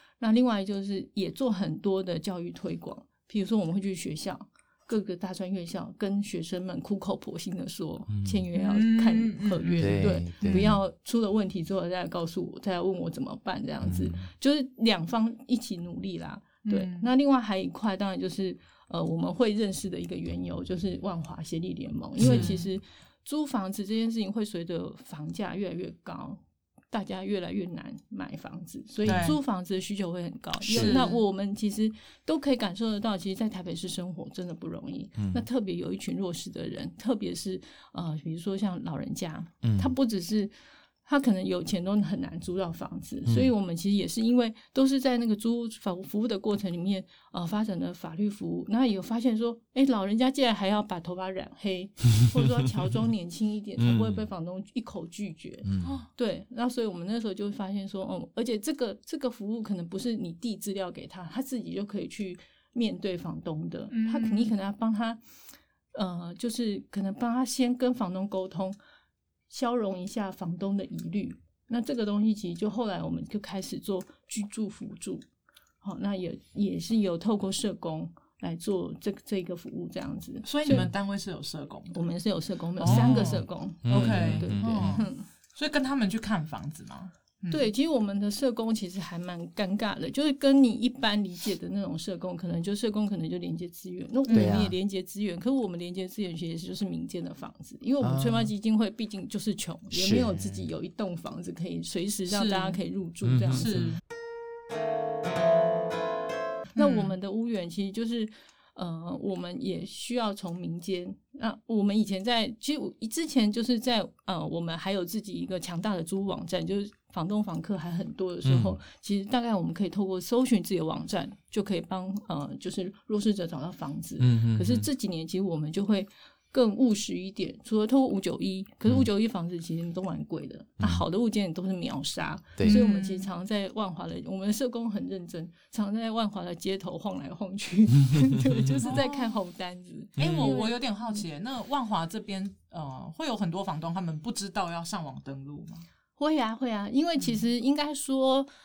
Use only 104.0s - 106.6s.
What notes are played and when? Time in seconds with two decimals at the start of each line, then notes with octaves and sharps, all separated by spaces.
104.10 A#4
104.69 D#3 A3 A#3 C#4
105.23 C3 F3 F#3 A3
105.36 E3 F3 B3 E4
105.90 C#4 E4 F4 B4
106.29 C5 C#5 E5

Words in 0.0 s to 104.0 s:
那另外就是也做很多的教育推广，比如说我们会去学校。各个大专院校跟学生们苦口婆心的说，签约要看合约，对，对，对，不要出了问题之后再来告诉我，再来问我怎么办，这样子、嗯、就是两方一起努力啦。对，嗯、那另外还有一块，当然就是呃，我们会认识的一个缘由，就是万华协力联盟，因为其实租房子这件事情会随着房价越来越高。大家越来越难买房子，所以租房子的需求会很高。那我们其实都可以感受得到，其实，在台北市生活真的不容易。嗯，那特别有一群弱势的人，特别是呃，比如说像老人家，嗯，他不只是。他可能有钱都很难租到房子，所以我们其实也是因为都是在那个租房服务的过程里面，呃，发展的法律服务，那也有发现说，哎，老人家竟然还要把头发染黑，或者说乔装年轻一点， 才不会被房东一口拒绝。嗯，对，然后所以我们那时候就会发现说，哦，而且这个这个服务可能不是你递资料给他，他自己就可以去面对房东的，他你可能要帮他，呃，就是可能帮他先跟房东沟通。消融一下房东的疑虑，那这个东西其实就后来我们就开始做居住辅助，好，那也也是有透过社工来做这个这个服务这样子。所以你们单位是有社工的？我们是有社工，我们有三个社工。哦、OK，对对 所以跟他们去看房子吗？对，其实我们的社工其实还蛮尴尬的，就是跟你一般理解的那种社工，可能就社工可能就连接资源，那我们也连接资源，可是我们连接资源其实就是民间的房子，因为我们崔妈基金会毕竟就是穷，也没有自己有一栋房子可以随时让大家可以入住这样子。